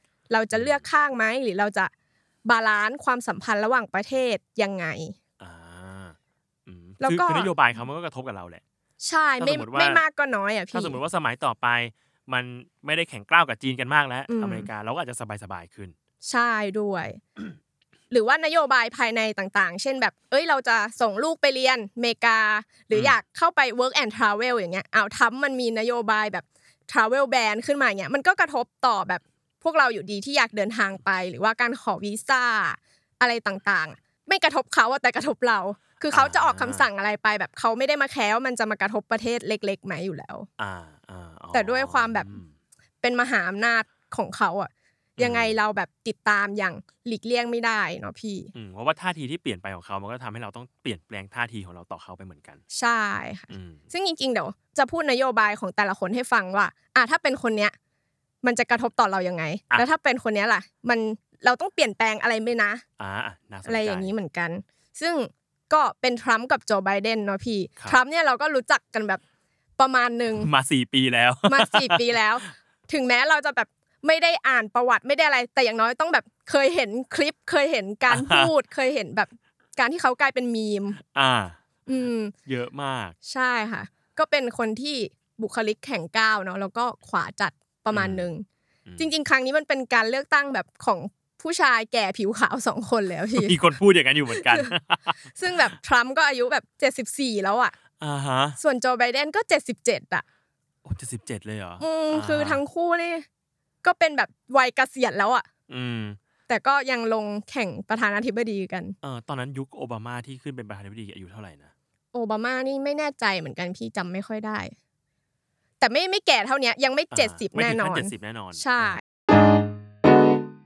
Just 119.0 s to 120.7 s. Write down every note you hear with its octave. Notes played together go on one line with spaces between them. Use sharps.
G#2 G#3 D4 G#4
D3 G#3 B3 F#4